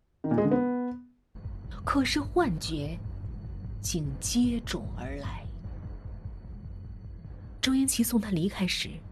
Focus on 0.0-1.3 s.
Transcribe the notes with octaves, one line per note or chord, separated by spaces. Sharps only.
D#3
A#2
G#3
D3
B3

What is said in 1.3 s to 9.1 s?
可是幻觉竟接踵而来。周英奇送他离开时，